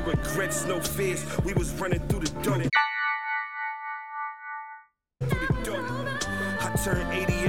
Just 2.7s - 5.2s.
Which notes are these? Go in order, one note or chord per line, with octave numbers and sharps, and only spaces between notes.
A5 D6 F#6 A#6 B6 C#7